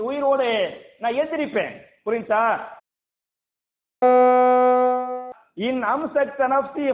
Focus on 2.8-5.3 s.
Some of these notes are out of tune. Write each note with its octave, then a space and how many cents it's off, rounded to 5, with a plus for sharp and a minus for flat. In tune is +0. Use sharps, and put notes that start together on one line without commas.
B3 +30